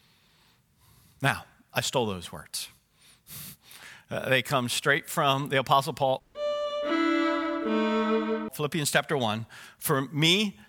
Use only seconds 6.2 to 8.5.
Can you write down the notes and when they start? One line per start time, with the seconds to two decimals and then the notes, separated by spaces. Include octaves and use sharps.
6.37 D5
6.84 D4 E4
7.64 A3 D#4